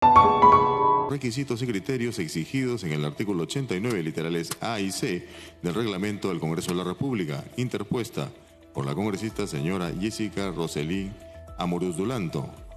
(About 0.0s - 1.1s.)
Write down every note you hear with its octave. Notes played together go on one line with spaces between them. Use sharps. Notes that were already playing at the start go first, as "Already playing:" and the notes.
B3 A5
C#6
G#3
G#3 B5
C#6